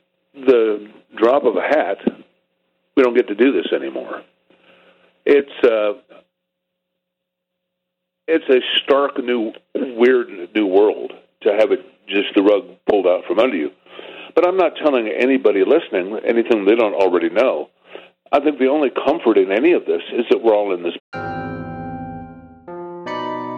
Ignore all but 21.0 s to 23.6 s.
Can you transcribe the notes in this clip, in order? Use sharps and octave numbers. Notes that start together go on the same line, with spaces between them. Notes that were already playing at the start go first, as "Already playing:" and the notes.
G#1 E2 C4 G5 F6
F3
B2 D#4 D5 B5 C#7